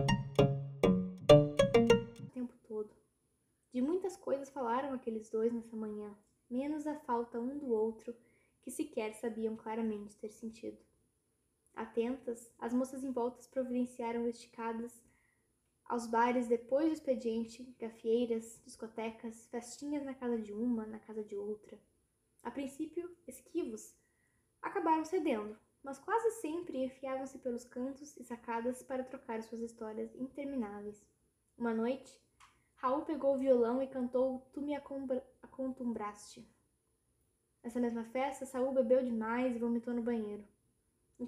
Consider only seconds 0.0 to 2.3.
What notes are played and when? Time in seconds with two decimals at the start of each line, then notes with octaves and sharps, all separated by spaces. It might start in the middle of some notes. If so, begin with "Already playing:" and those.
Already playing: C#3
0.09 A#5
0.39 C#3
0.84 F#2
1.30 D3 D5
1.59 C#5
1.75 A#3
1.90 A#4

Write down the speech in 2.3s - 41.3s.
tempo todo. De muitas coisas falaram aqueles dois nessa manhã, menos a falta um do outro, que sequer sabiam claramente ter sentido. Atentas, as moças em voltas providenciaram esticadas aos bares depois do expediente, gafieiras, discotecas, festinhas na casa de uma, na casa de outra. A princípio, esquivos, acabaram cedendo, mas quase sempre enfiavam-se pelos cantos e sacadas para trocar suas histórias intermináveis. Uma noite, Raul pegou o violão e cantou Tu me acontumbraste. Nessa mesma festa, Saul bebeu demais e vomitou no banheiro. No